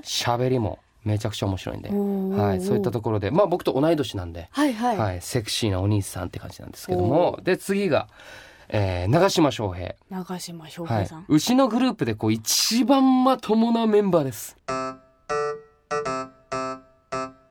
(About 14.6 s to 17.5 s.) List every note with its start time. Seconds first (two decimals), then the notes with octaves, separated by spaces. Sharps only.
14.69 C3
15.30 D3
15.91 D3
16.06 C3
16.52 C3
17.12 C3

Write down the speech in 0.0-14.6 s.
喋りもめちゃくちゃ面白いんで、はい。そういったところで、まあ僕と同い年なんで、はいはい。はい、セクシーなお兄さんって感じなんですけども、で、次が、えー、長島翔平。長島翔はい平さん。。うちのグループでこう一番まともなメンバーです。